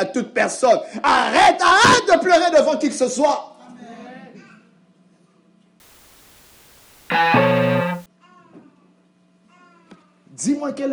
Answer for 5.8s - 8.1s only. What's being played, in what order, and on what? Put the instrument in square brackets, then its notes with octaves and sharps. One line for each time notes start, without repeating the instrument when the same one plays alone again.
[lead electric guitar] E3 G#5
[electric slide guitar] B2 A4 C#5 [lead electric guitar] F3